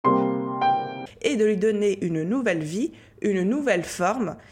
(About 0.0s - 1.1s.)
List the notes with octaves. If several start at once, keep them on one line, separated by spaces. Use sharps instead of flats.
C3 G3 A#3 C6
G5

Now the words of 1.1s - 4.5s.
et de lui donner une nouvelle vie, une nouvelle forme,